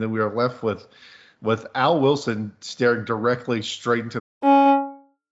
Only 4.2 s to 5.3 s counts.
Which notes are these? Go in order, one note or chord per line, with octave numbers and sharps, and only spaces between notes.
C#4